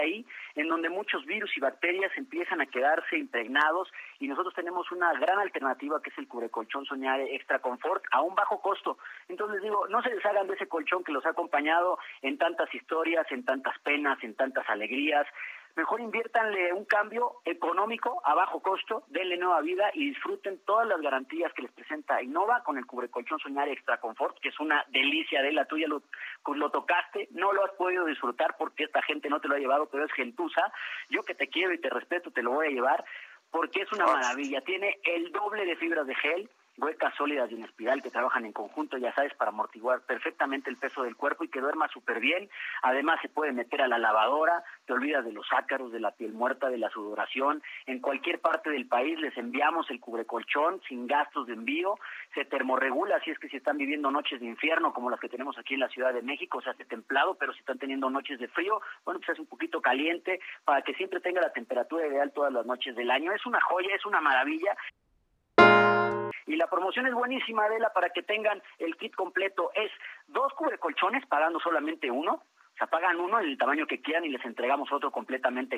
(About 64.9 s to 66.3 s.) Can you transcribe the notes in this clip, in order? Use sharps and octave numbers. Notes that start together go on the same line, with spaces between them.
A#2 G#3 F4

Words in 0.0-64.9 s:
ahí en donde muchos virus y bacterias empiezan a quedarse impregnados y nosotros tenemos una gran alternativa que es el cubrecolchón Soñare Extra Confort a un bajo costo. Entonces digo, no se deshagan de ese colchón que los ha acompañado en tantas historias, en tantas penas, en tantas alegrías, mejor inviértanle un cambio económico a bajo costo, denle nueva vida y disfruten todas las garantías que les presenta Innova con el cubrecolchón Soñar Extra Confort, que es una delicia de la tuya, lo, pues lo tocaste, no lo has podido disfrutar porque esta gente no te lo ha llevado, pero es gentuza. Yo que te quiero y te respeto, te lo voy a llevar porque es una maravilla. Tiene el doble de fibras de gel, huecas sólidas y en espiral que trabajan en conjunto, ya sabes, para amortiguar perfectamente el peso del cuerpo y que duerma súper bien. Además, se puede meter a la lavadora, te olvidas de los ácaros, de la piel muerta, de la sudoración. En cualquier parte del país les enviamos el cubrecolchón sin gastos de envío. Se termorregula, si es que si están viviendo noches de infierno como las que tenemos aquí en la Ciudad de México, o sea, hace templado, pero si están teniendo noches de frío, bueno, pues es un poquito caliente para que siempre tenga la temperatura ideal todas las noches del año. Es una joya, es una maravilla